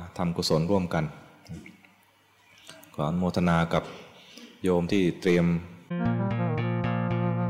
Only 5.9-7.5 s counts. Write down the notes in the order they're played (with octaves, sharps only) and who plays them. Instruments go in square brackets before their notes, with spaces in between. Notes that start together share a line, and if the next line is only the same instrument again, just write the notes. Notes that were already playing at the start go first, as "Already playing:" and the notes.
Already playing: [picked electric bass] F3
[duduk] A#3
[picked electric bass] A#2
[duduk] G3
[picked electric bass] A#2
[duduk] F3
D#3
[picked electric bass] A#2 [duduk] F3
[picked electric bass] A#2
A#2